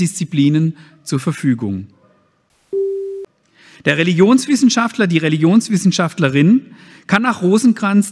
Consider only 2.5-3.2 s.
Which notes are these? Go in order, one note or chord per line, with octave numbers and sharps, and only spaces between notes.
G4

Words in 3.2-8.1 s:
Der Religionswissenschaftler, die Religionswissenschaftlerin kann nach Rosenkranz